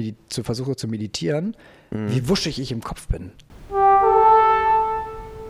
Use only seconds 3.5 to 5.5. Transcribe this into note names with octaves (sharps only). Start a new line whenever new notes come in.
G4
A4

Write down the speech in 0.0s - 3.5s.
zu versuche zu meditieren, mhm. wie wuschig ich im Kopf bin.